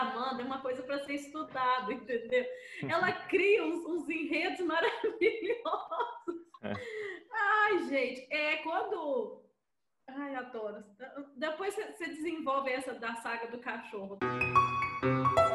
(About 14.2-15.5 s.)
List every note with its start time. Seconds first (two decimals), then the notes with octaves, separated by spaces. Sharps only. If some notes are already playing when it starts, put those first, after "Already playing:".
14.21 B2
14.41 D#7
14.56 C#6
14.82 C#7
15.03 C3
15.25 C#6
15.37 E5